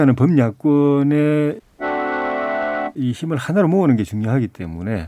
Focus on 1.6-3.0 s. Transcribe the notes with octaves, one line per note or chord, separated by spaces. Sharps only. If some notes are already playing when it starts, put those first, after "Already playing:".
A3 C4 D4 F#4 E5 F#5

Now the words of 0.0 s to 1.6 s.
하는 범야권의